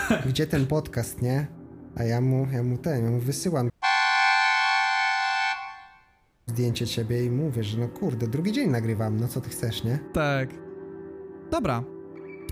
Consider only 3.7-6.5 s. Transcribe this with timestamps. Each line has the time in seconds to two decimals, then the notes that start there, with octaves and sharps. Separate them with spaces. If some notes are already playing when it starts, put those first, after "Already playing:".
3.83 F#5 G5 A5 C6 C#6